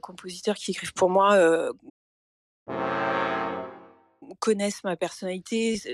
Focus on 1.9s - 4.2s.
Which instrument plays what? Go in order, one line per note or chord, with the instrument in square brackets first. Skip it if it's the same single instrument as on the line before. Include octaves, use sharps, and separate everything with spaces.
[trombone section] F#2 A2 C3